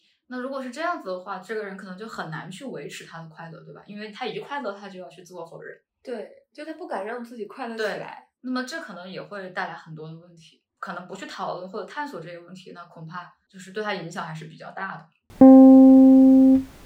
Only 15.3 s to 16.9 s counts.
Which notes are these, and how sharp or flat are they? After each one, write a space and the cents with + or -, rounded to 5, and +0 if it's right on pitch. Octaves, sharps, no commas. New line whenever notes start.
C4 +15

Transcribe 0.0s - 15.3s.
那如果是这样子的话，这个人可能就很难去维持他的快乐，对吧？因为他一快乐，他就要去自我否认。对，就他不敢让自己快乐起对来。那么这可能也会带来很多的问题。可能不去讨论或者探索这些问题，那恐怕就是对他影响还是比较大的。